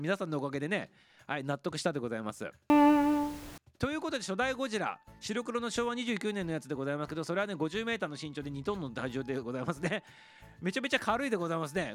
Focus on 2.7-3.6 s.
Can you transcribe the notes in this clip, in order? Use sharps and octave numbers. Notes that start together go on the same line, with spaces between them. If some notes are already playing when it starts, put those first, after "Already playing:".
Already playing: D4